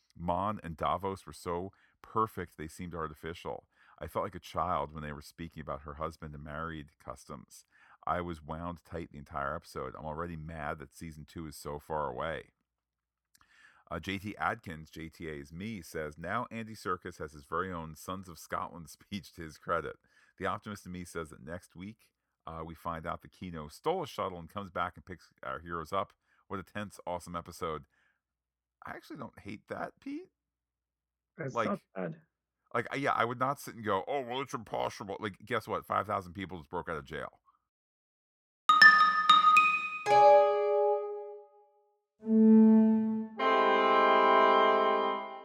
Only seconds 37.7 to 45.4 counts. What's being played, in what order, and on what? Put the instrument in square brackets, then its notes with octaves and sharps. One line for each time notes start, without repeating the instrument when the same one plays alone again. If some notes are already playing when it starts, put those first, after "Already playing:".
[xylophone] D#6
A6
D#6
D#6
D#7
[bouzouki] G#4 D5
[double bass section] A3
[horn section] G#3 A3 C4 E4 G4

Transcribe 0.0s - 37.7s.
Mon and Davos were so perfect they seemed artificial. I felt like a child when they were speaking about her husband and married customs. I was wound tight the entire episode. I'm already mad that season two is so far away. Uh, JT Adkins, JTA is me, says now Andy Serkis has his very own Sons of Scotland speech to his credit. The optimist in me says that next week uh, we find out that Kino stole a shuttle and comes back and picks our heroes up. What a tense, awesome episode. I actually don't hate that, Pete. That's Like- not bad. Like, yeah, I would not sit and go, oh, well, it's impossible. Like, guess what? 5,000 people just broke out of jail.